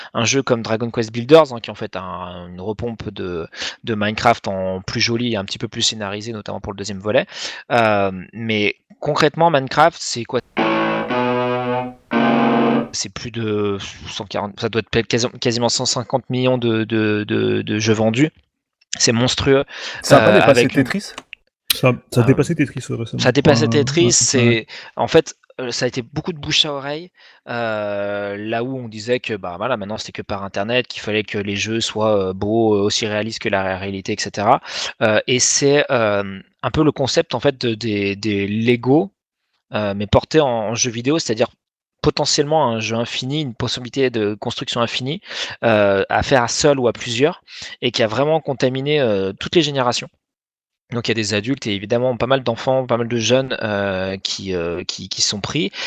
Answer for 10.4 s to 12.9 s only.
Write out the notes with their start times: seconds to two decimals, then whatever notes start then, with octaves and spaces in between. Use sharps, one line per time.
10.58 A2 E3
11.10 B2
12.13 A#2 C#3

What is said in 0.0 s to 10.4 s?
jeu comme Dragon Quest Builders, hein, qui est en fait un, une repompe de, Minecraft en plus joli et un petit peu plus scénarisé, notamment pour le deuxième volet. Euh, mais concrètement, Minecraft, c'est quoi?